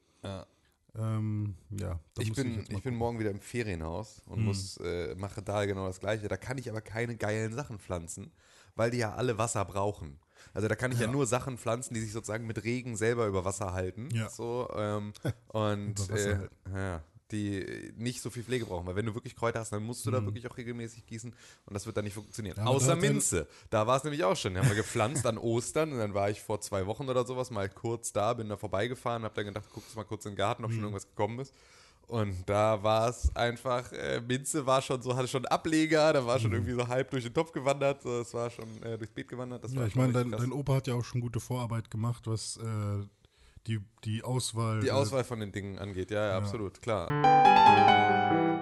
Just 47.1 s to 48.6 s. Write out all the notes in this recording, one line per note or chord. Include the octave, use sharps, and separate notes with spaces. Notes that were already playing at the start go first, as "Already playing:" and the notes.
Already playing: D3
B3 G5
G3 G#5
A5
G#2 G#5
G5
G#2 F#5
G3
E3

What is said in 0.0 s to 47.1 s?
Ja. Ähm, ja, Ich bin, mal ich bin morgen wieder im Ferienhaus und muss, äh, mache da genau das Gleiche. Da kann ich aber keine geilen Sachen pflanzen, weil die ja alle Wasser brauchen. Also da kann ich ja, Ja. nur Sachen pflanzen, die sich sozusagen mit Regen selber über Wasser halten. Ja. So, ähm, und Über Wasser äh, halten. ja, die nicht so viel Pflege brauchen. Weil wenn du wirklich Kräuter hast, dann musst du da wirklich auch regelmäßig gießen und das wird dann nicht funktionieren. Mhm. Ja, Außer Minze. Da war es nämlich auch schon. Die haben wir gepflanzt an Ostern und dann war ich vor zwei Wochen oder sowas mal kurz da, bin da vorbeigefahren, hab dann gedacht, guckst mal kurz in den Garten, ob Mhm. schon irgendwas gekommen ist. Und da war es einfach, äh, Minze war schon so, hatte schon Ableger, da war schon irgendwie so halb durch den Topf gewandert, so, es war schon äh, durchs Beet gewandert. Ja, ich meine, dein, dein Opa hat ja auch schon gute Vorarbeit gemacht, was äh, die, die Auswahl. Die Auswahl von den Dingen angeht, ja, ja, absolut, klar.